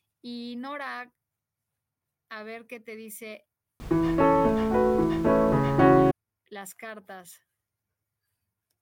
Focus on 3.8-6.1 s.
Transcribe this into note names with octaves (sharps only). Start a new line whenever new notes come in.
E3
C#4 A4
A3
F#4 B4
E3
A3 C#4 E4 B4
C#3
E3 C#4 F#4